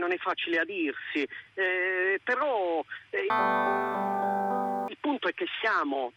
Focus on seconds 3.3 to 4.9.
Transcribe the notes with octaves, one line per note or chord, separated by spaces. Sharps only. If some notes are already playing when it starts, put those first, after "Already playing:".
Already playing: B2 A3 B3
G3
G3
G3
G3
B3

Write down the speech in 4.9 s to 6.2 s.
il punto è che siamo